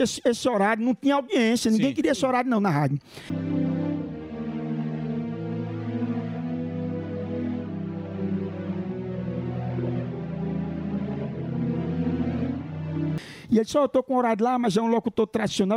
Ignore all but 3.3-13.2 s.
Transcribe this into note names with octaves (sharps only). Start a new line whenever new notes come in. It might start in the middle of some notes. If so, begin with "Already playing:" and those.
Already playing: G2 E3 C4 D4
D#2 D#3 A#3
A3
A3
A2 E3 A#3
B3
G2 E3 B3
G#3
G2 E3 G3
F#3
F#3
F3
E2 B2 F#3
F3
F#3
G3
E2 C#3 E3
G#3
A3
F2 C3 E3 A#3
B3
C4
C#4
F#2 D#3 D4
E4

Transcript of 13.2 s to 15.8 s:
E ele disse: Ó, eu tô com horário lá, mas é um locutor tradicional.